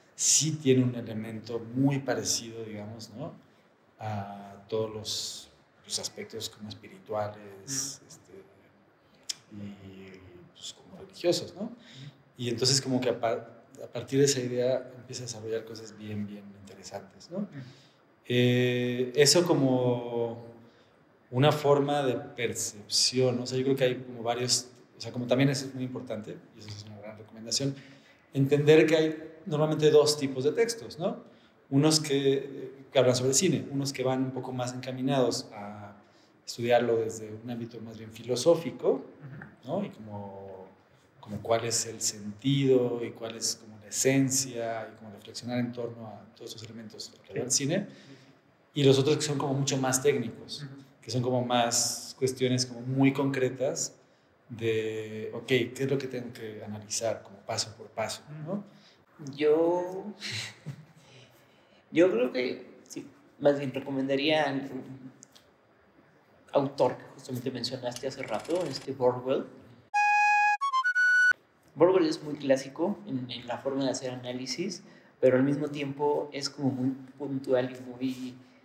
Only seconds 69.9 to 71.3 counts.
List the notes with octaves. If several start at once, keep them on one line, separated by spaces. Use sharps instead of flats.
G#5
C#6
C6
F#6
F#6